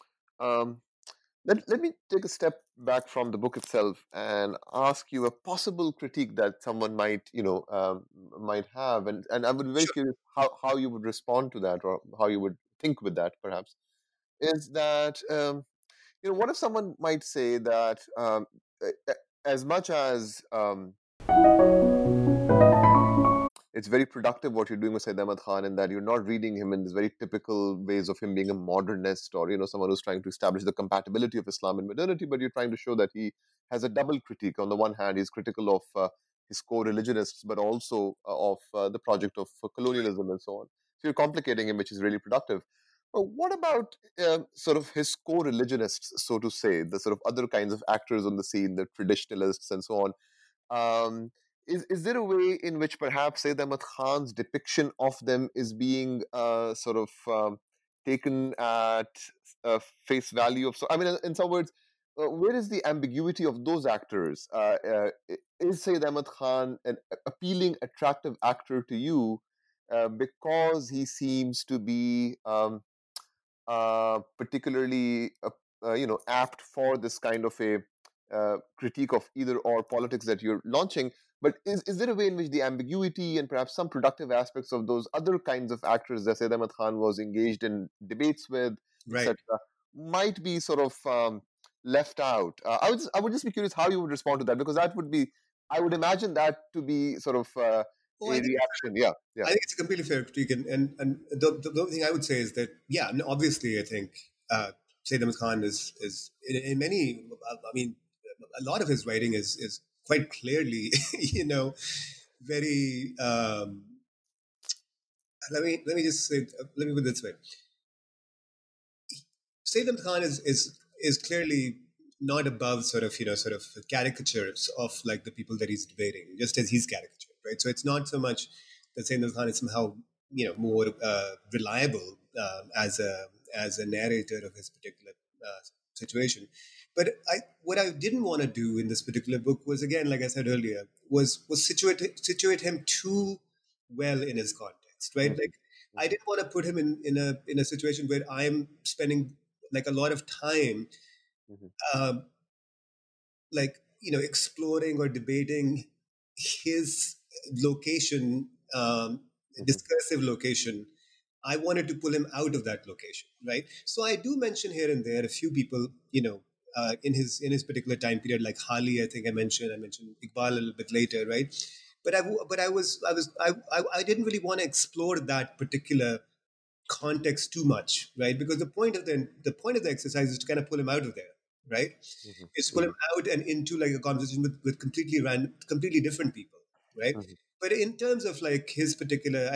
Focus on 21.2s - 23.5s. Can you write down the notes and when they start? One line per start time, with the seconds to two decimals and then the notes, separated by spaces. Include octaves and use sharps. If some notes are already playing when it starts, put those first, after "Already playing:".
21.29 F#5
21.36 E4
21.44 D#5
21.59 F#3 C#5
21.82 B3
22.05 B2
22.27 C#4
22.49 A2 B4
22.61 D#5
22.72 A2 A5
22.83 B5
22.95 C#4 C#6
23.17 C#4
23.25 C#6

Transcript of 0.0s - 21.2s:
um, let, let me take a step back from the book itself and ask you a possible critique that someone might, you know, um, might have, and and I would be very sure. curious how how you would respond to that or how you would think with that, perhaps, is that um, you know, what if someone might say that um, as much as um,